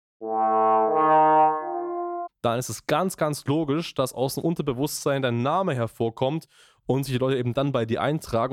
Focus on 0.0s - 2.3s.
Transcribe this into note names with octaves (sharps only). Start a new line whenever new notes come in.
A2
D#3
F4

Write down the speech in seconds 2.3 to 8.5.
dann ist es ganz, ganz logisch, dass aus dem Unterbewusstsein dein Name hervorkommt und sich die Leute eben dann bei dir eintragen.